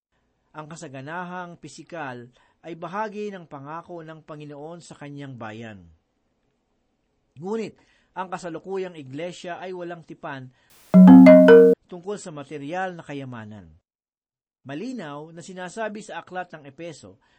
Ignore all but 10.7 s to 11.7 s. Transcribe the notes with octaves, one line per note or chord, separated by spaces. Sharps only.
F#3
C4
D#5
A#4